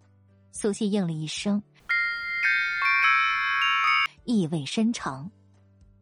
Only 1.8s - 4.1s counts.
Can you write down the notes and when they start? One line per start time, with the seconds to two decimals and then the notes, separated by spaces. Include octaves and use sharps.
1.89 F6 A#6 C7
2.43 G6 A6 A#6 C#7 D#7
2.82 C#6 D7
3.03 E6 G#6 C#7 D#7
3.62 F7
3.84 D#6 C#7